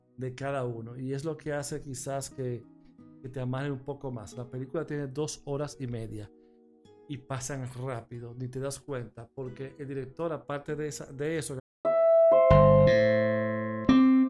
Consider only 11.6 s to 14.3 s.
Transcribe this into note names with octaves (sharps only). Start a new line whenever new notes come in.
E5
C5
G1 C6
A2
C4 D6